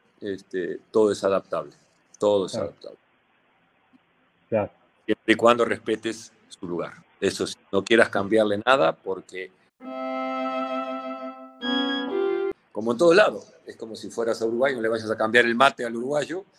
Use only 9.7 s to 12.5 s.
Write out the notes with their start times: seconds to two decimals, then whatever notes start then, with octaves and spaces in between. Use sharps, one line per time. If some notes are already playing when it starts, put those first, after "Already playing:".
9.86 C4 E5
11.63 B3 C#4 G#6
12.11 F4 G4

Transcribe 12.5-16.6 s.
como en todo lado, es como si fueras a Uruguay, no le vayas a cambiar el mate al uruguayo.